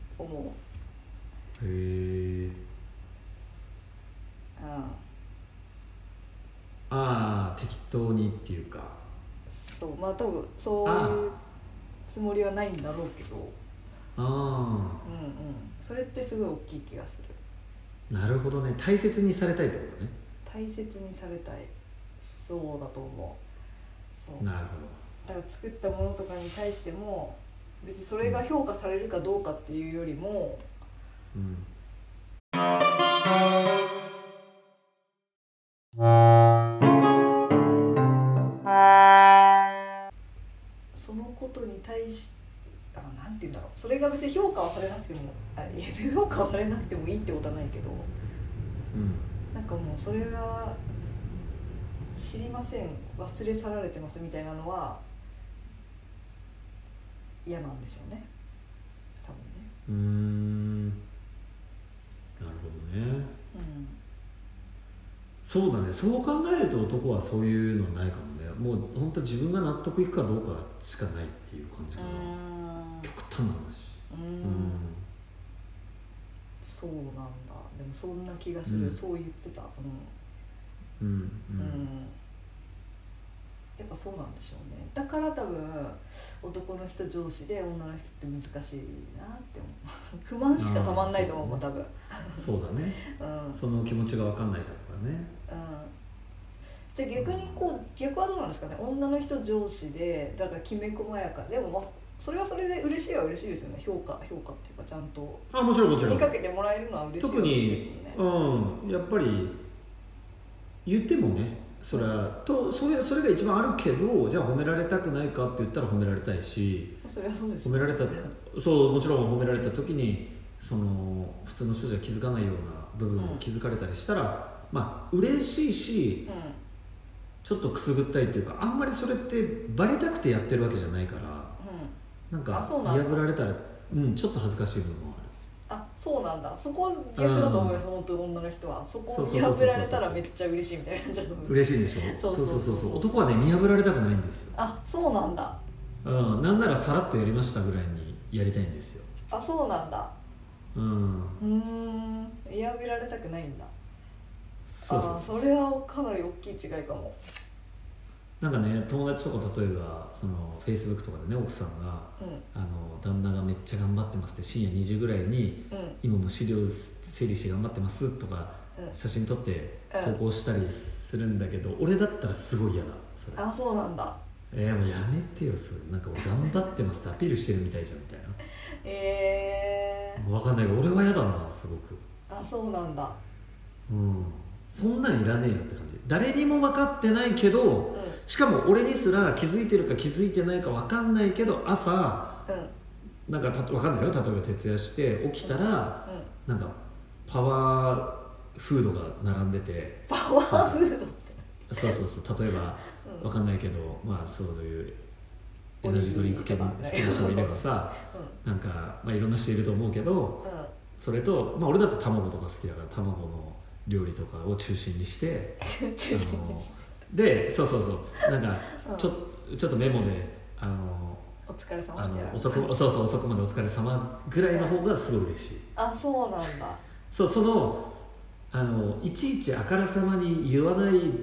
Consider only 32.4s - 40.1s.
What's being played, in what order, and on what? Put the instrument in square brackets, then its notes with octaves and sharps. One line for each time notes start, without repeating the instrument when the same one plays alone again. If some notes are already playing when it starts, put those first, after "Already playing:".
[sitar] F2
D5
F4
F#3
G3
[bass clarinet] A#2
[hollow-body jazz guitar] C#3 A3 C#4 F4
C#4 G#4
D2 A2 D3
C3
C2
[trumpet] G3